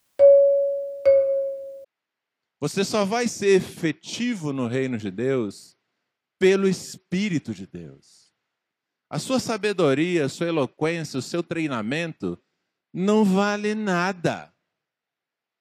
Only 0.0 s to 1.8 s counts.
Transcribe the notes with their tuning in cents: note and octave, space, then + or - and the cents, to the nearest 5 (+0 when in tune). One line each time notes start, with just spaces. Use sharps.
C#5 +15
C#5 -25